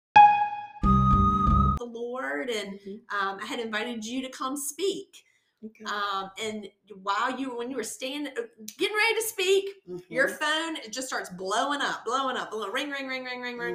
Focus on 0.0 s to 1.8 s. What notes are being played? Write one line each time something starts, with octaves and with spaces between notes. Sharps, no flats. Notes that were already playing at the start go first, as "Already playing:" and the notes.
G#5
C2 G3 D#6
D2 G2
C#2 G2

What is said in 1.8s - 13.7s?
the Lord, and Mhm. um, I had invited you to come speak. Okay. Um, and while you when you were standing, getting ready to speak, Mhm. your phone just starts blowing up, blowing up, blowing, ring, ring, ring, ring, ring, ring,